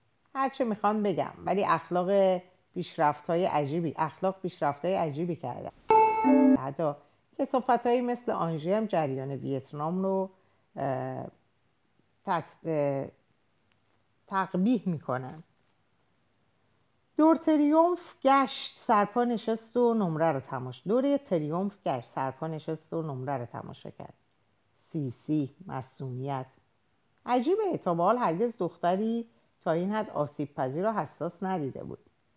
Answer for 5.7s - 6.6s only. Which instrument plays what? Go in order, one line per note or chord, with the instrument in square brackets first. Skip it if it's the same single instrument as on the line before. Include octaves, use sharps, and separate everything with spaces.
[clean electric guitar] A4
[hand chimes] C4 D4 D5